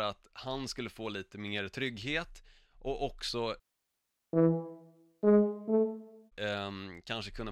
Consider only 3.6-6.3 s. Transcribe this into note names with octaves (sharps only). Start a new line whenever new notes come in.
E3
G#3
A3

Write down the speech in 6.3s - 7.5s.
ehm, kanske kunna